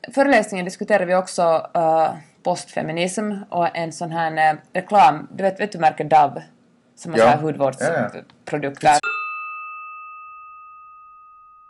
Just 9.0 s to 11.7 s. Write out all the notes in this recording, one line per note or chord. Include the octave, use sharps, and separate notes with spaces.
D#6 F6 E7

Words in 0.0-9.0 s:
föreläsningen diskuterar vi också eh, postfeminism och en sån här eh, reklam, du vet, vet du märket Dove? Som har Ja. så här Ja, ja. hudvårdsprodukter.